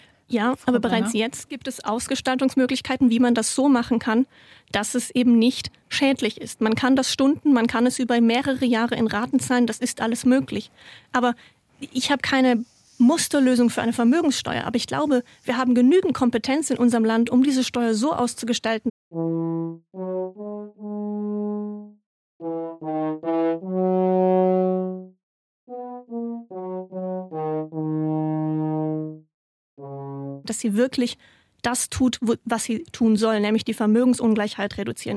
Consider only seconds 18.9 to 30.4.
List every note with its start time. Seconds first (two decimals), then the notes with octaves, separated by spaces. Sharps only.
19.13 E3
19.96 F#3
20.36 G#3
20.78 G#3
22.41 E3
22.82 D#3
23.24 E3
23.64 F#3
25.69 B3
26.10 A#3
26.51 F#3
26.92 F#3
27.32 D#3
27.74 D#3
29.79 C#3